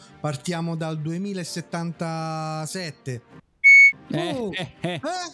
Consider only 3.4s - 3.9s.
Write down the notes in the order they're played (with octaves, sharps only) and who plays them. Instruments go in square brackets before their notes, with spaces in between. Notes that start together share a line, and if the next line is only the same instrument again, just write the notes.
[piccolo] C#7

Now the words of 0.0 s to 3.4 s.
partiamo dal 2077.